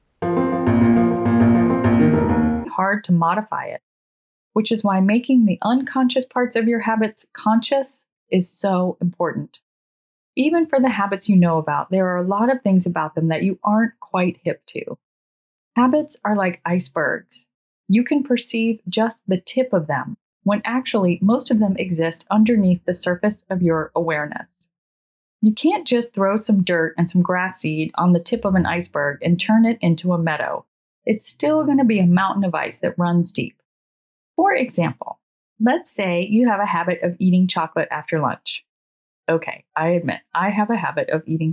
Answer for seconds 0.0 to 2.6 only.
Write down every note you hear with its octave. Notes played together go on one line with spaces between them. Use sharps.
F3
C4
F3
A#1
A#2
F3
F3
A#2
A#1
F3
C4
A#1
D#3
F1
D#2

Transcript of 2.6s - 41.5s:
hard to modify it, which is why making the unconscious parts of your habits conscious is so important. Even for the habits you know about, there are a lot of things about them that you aren't quite hip to. Habits are like icebergs. You can perceive just the tip of them, when actually most of them exist underneath the surface of your awareness. You can't just throw some dirt and some grass seed on the tip of an iceberg and turn it into a meadow. it's still going to be a mountain of ice that runs deep. For example, let's say you have a habit of eating chocolate after lunch. Okay, I admit, I have a habit of eating